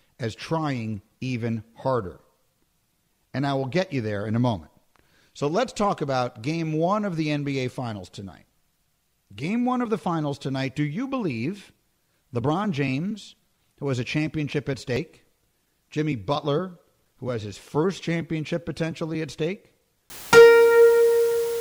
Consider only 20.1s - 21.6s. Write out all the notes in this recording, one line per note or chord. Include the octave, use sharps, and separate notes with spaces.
A#4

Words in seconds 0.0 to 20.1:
as trying even harder. And I will get you there in a moment. So let's talk about game one of the NBA Finals tonight. Game one of the Finals tonight. Do you believe LeBron James, who has a championship at stake, Jimmy Butler, who has his first championship potentially at stake.